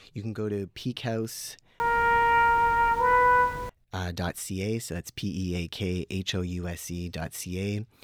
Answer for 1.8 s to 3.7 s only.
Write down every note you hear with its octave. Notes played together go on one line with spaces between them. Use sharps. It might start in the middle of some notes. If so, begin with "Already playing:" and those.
Already playing: A#4
B4